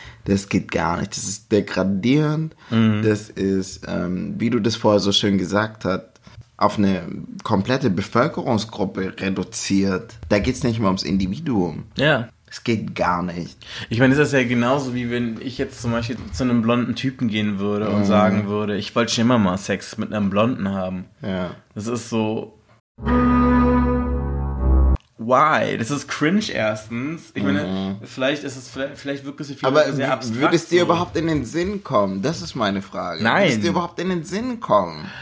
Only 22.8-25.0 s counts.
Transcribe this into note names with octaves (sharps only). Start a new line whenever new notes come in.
C#2 B3
C#2
F#1 C2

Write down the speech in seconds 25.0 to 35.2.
why? Das ist cringe erstens. Ich meine, vielleicht ist es, vielleicht, vielleicht wirkt es für viele Mhm. Aber sehr abstrakt. würde es dir so. überhaupt in den Sinn kommen? Das ist meine Frage. Nein. Würde es dir überhaupt in den Sinn kommen?